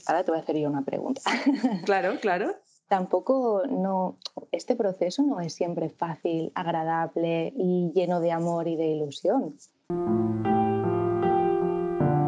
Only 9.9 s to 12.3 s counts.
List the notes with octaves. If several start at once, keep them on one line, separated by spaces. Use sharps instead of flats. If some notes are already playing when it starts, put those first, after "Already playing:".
Already playing: F3
A2
A2 G4
F3
F3 G4
F3
D3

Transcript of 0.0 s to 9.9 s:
ahora te voy a hacer yo una pregunta. Claro, claro tampoco no, este proceso no es siempre fácil, agradable y lleno de amor y de ilusión.